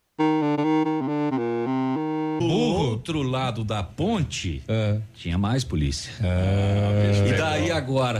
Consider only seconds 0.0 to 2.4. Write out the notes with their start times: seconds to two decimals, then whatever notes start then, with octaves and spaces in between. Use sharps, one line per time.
0.19 D#3
0.42 D3
0.58 D3
0.64 D#3
0.85 D#3
1.01 C3
1.08 D3
1.31 C3
1.38 A#2
1.67 C3
1.96 D#3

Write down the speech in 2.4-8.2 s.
burro? outro lado da ponte, tinha mais polícia. Ah, e daí agora